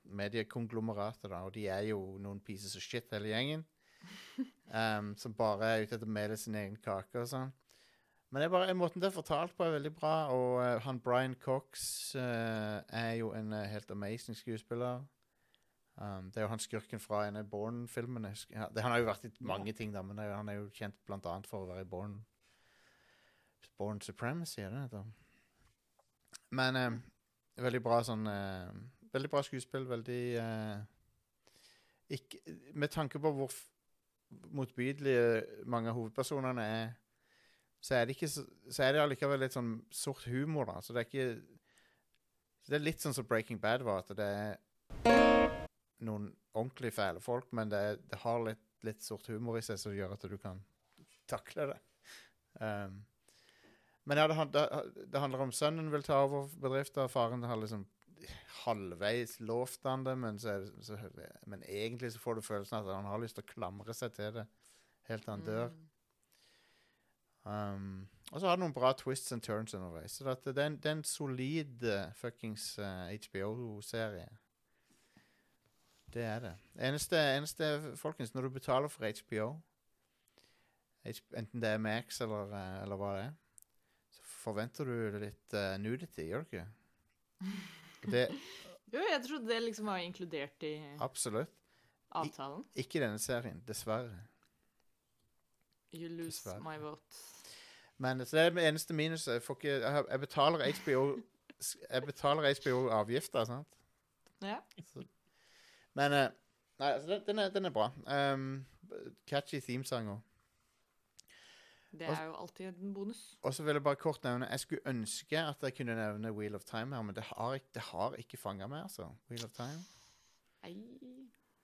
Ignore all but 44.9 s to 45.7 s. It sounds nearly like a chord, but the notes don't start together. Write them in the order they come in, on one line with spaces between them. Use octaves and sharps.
A#3 C#5 C4 D#4